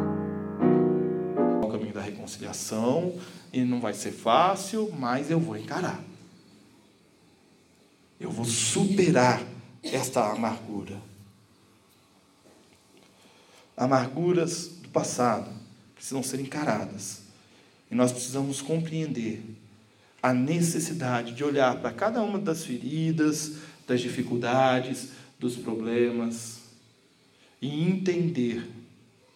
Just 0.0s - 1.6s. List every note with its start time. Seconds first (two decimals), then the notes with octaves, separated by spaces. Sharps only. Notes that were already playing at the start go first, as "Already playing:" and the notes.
Already playing: F#2 D#3 G#3
0.59 D#3 F#3 B3 F4
1.37 F3 B3 D4 G#4